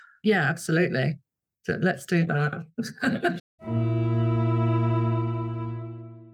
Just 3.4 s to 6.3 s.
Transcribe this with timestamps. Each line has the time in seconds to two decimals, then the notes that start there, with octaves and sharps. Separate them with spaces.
3.62 A#2 E4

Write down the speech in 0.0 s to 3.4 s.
Yeah, absolutely. So let's do that.